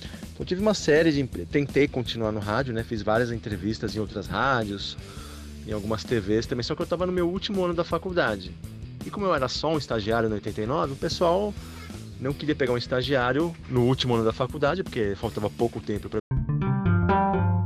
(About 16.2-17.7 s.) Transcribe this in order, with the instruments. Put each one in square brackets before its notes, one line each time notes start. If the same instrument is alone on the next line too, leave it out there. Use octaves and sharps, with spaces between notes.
[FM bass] C3
[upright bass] A3
[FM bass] D3
[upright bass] G3
[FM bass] C3
[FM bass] G2 [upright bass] F3
[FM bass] F2
[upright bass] G3
F3
[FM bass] G2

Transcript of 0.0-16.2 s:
Então tive uma série de. Tentei continuar no rádio, né? Fiz várias entrevistas em outras rádios, em algumas TVs também, só que eu estava no meu último ano da faculdade. E como eu era só um estagiário no 89, o pessoal não queria pegar um estagiário no último ano da faculdade, porque faltava pouco tempo para